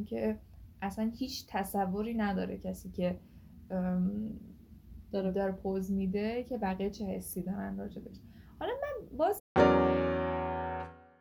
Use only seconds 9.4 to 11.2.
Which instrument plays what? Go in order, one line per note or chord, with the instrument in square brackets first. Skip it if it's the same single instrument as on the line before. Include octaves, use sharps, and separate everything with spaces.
[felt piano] E2 F#3 C#4 A#4 D5